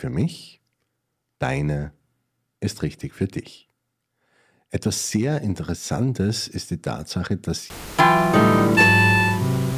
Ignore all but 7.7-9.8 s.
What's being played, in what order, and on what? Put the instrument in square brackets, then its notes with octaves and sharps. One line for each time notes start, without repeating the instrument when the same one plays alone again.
[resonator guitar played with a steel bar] E3 F4 G5 [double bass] F#3
[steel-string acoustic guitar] A2 D3 G3 [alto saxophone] D#4
[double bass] G#2 [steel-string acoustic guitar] F#3 B4 [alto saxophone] A5
[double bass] C3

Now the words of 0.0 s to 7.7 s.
für mich, deine ist richtig für dich. Etwas sehr Interessantes ist die Tatsache, dass